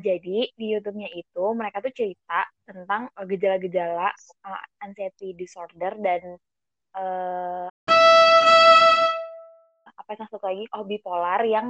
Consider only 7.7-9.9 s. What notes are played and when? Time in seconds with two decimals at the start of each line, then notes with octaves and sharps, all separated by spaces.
7.88 E5
8.44 E5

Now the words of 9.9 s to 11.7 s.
apa yang satu lagi oh bipolar yang